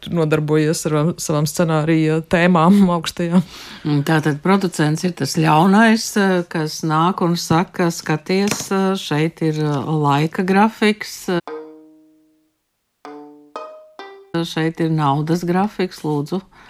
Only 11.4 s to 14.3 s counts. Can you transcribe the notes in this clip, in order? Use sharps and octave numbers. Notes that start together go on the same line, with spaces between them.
D#3
D3
D#5
G4